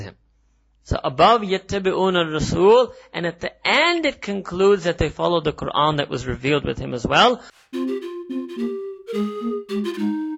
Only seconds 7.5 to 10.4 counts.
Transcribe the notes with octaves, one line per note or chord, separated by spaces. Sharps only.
C4 F4
G4
F4
C4 F4
F4
A#3 G4
A#4
G#3 G#4
A#3
G#3 G4
F4
F4
G#3 D#4